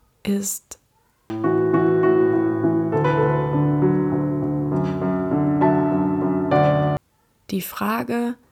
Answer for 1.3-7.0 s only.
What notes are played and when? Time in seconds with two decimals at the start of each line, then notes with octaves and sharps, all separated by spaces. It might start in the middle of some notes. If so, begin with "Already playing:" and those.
Already playing: A2
1.44 E3 F#4
1.73 E3 F#4
2.03 A2 F#4
2.33 A2
2.64 E3
2.92 D2 A4
3.04 B4
3.18 D2 A4
3.53 D3
3.82 F#3
4.12 D2
4.42 D2
4.72 F#2
5.01 F#2
5.31 D3
5.61 F#3 E5 A5
5.92 F#2
6.22 F#2
6.51 D2 D5 F#5